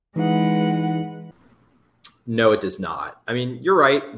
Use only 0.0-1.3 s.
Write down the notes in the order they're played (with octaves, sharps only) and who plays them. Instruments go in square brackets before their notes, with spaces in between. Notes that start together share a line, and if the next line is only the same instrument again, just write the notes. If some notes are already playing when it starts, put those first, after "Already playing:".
[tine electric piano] E3 D#4 E4 [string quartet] G#3 B4 F#5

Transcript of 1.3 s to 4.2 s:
No, it does not. I mean, you're right.